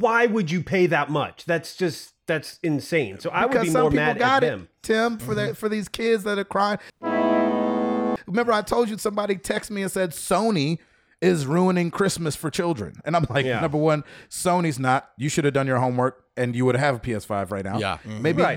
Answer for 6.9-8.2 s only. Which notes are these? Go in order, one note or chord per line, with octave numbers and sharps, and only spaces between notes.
A2 G#3 B3 D#4 E4